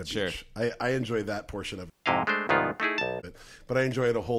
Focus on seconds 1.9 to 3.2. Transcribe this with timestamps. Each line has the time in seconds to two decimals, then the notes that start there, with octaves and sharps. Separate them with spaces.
2.06 F2 G#2 C3 E4 D#5 F5
2.27 G#3 A3 D4 C5
2.49 C2 G#2 D#3 F3 B3 F4
2.80 A3 D#4 E4 G#4
2.98 B1 A5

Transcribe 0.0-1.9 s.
a Sure. beach. I, I enjoy that portion of